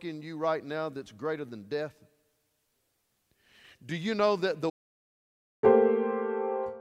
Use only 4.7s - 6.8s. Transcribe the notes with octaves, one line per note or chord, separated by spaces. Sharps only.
A3 A#3 G4 C5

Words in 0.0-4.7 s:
in you right now that's greater than death? Do you know that the